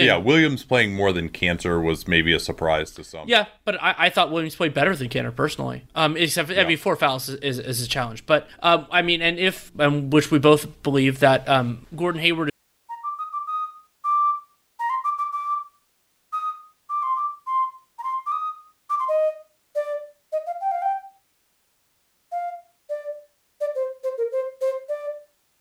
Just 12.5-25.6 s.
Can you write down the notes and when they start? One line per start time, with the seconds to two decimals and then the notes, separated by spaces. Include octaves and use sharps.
12.89 A#5
13.03 D6
13.19 D#6
13.33 D6
13.47 D#6
14.04 D6
14.79 A#5
14.90 C6
15.04 D6
15.18 D6
15.32 D6
16.33 D#6
16.89 D6
17.03 C6
17.16 D6
17.47 C6
17.99 A#5
18.04 C6
18.26 D6
18.32 D#6
18.90 D6
18.99 C6
19.08 D#5
19.75 D5
20.32 D#5
20.47 F5
20.61 G5
20.71 F5
20.82 G5
22.32 F5
22.89 D5
23.61 D5
23.75 C5
24.03 C5
24.18 A#4
24.32 C5
24.61 C5
24.89 D5